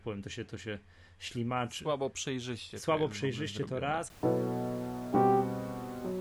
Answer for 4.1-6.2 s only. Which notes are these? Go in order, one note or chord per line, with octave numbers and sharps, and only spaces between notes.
B2 F#3 B3 E4 A4
B2 G3 C4 F#4 G4
F#3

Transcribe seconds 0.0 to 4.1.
powiem, to się, to się ślimaczy. Słabo przejrzyście. Słabo przejrzyście to raz,